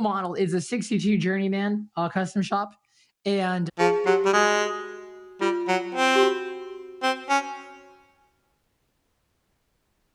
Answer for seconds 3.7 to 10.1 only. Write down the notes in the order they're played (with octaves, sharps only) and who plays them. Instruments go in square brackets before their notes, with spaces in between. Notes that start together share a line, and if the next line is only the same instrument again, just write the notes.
[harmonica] F3 [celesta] G#4
[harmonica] F#3 [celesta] G4
[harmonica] G3
[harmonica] G#3 [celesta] F#4
[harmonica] G3 [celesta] F4
[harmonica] F#3
C4
[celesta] G4
F#4
[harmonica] C4
C#4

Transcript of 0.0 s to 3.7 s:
model is a 62 Journeyman uh, custom shop, and